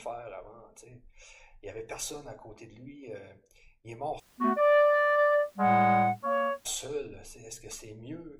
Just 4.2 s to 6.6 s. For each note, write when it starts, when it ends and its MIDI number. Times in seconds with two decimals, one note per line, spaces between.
4.41 4.51 57
4.41 4.51 59
4.41 4.51 66
4.57 5.41 74
5.59 6.10 45
5.59 6.10 55
5.59 6.10 56
5.59 6.10 78
6.24 6.52 58
6.24 6.52 73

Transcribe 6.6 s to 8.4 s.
seul. Est-ce que c'est mieux